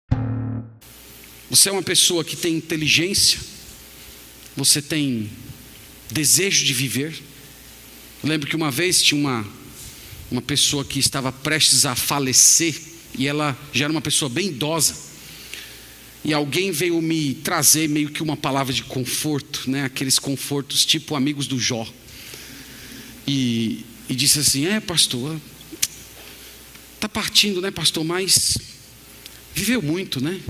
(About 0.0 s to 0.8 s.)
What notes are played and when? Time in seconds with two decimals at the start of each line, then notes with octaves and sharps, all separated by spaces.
0.11 D2 A2 C4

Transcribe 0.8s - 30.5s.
Você é uma pessoa que tem inteligência, você tem desejo de viver. Eu lembro que uma vez tinha uma, uma pessoa que estava prestes a falecer, e ela já era uma pessoa bem idosa. E alguém veio me trazer meio que uma palavra de conforto, né? aqueles confortos tipo amigos do Jó e, e disse assim: É, pastor, está partindo, né, pastor? Mas viveu muito, né?